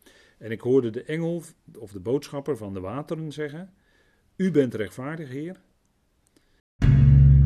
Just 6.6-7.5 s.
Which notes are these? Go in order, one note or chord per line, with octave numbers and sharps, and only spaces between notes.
C#2 A#2